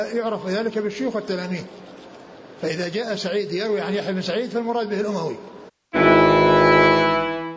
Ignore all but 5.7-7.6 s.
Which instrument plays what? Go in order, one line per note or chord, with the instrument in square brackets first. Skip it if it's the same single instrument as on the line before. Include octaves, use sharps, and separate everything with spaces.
[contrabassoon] G#1 [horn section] E3 E4